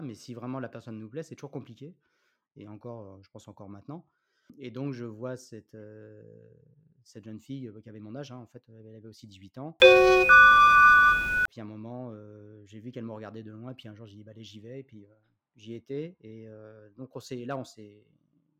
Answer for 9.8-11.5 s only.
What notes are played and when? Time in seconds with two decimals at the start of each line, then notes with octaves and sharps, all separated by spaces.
9.82 F#4 C5 D#7
10.29 D6 F#6